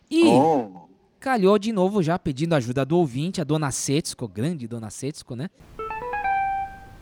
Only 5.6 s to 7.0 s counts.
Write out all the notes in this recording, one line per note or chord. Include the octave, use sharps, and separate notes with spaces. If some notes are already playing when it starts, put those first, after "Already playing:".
A4
A5
B4
G#5
G5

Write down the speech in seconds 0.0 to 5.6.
E Oh. calhou de novo já pedindo ajuda do ouvinte, a dona Setsuko, grande dona Setsuko, né?